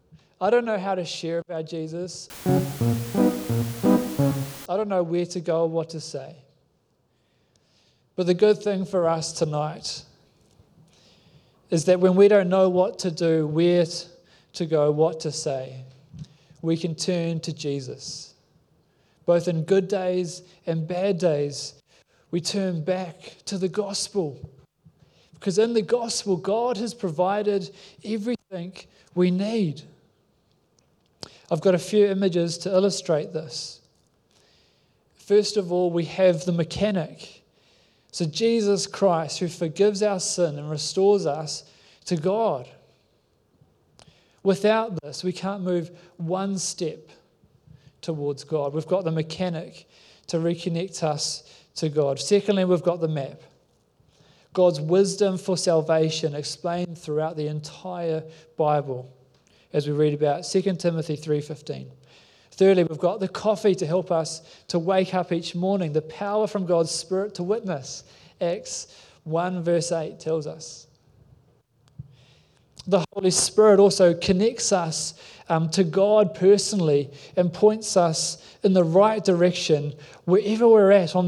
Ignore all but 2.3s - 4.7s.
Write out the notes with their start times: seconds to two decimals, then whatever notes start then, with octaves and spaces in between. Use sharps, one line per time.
2.46 C#3 F#3
2.81 A#2
3.14 G3 B3 D#4
3.49 A#2
3.84 G3 B3 D#4
4.19 C#3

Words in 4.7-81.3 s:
I don't know where to go or what to say. But the good thing for us tonight is that when we don't know what to do, where to go, what to say, we can turn to Jesus. Both in good days and bad days, we turn back to the gospel. Because in the gospel, God has provided everything we need. I've got a few images to illustrate this. First of all, we have the mechanic. So, Jesus Christ, who forgives our sin and restores us to God. Without this, we can't move one step towards God. We've got the mechanic to reconnect us to God. Secondly, we've got the map. God's wisdom for salvation explained throughout the entire Bible as we read about 2 Timothy 3:15. Thirdly, we've got the coffee to help us to wake up each morning, the power from God's Spirit to witness. Acts 1 verse 8 tells us. The Holy Spirit also connects us um, to God personally and points us in the right direction wherever we're at on